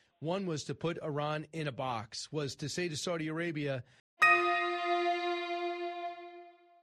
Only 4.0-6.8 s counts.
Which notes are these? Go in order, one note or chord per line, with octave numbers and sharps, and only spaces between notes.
F4 D#6 A#6 D#7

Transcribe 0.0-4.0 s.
One was to put Iran in a box, was to say to Saudi Arabia,